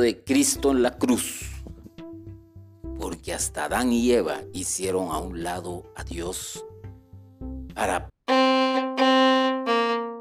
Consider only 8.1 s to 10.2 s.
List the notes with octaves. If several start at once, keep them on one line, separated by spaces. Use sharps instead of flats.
C4
C4
A#3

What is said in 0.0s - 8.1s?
de Cristo en la cruz, porque hasta Adán y Eva hicieron a un lado a Dios para